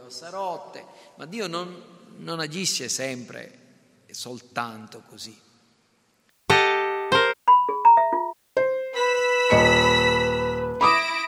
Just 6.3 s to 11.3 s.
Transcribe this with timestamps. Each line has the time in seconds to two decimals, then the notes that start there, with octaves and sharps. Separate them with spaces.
6.49 G4 A4 D#5 F#5
7.12 A#4 C5
7.48 B5
7.69 G#4
7.85 A#5
7.97 E5
8.13 F4
8.57 C5
8.94 B4 B5 E6 B6
9.50 D#1 D#5 C#7
10.81 E4 B5 D6 D#6 A#6 D7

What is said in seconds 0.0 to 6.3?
ossa rotte, ma Dio non, non agisce sempre soltanto così.